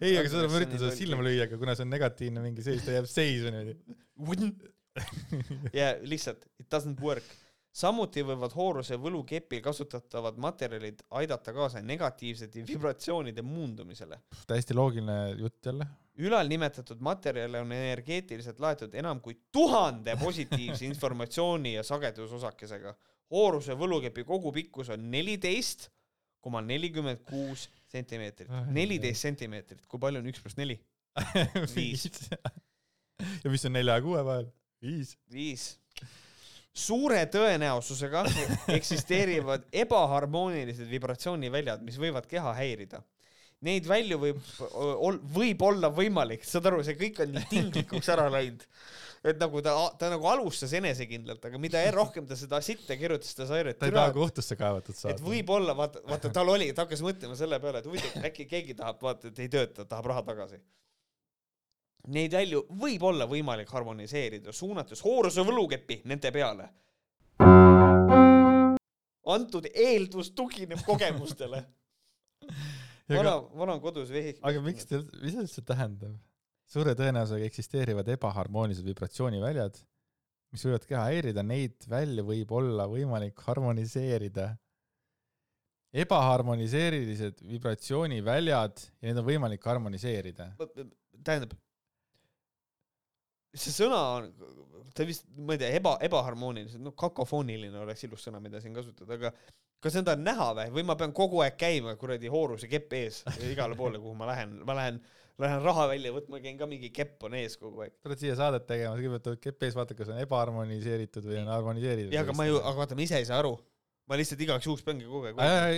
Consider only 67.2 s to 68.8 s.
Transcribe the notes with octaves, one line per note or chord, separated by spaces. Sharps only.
F#2
C4